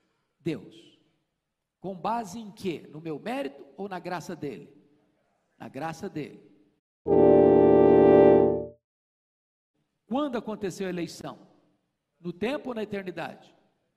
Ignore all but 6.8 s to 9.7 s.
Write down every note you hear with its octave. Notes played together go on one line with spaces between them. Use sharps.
E2 A#2 D4 G4 A4 D5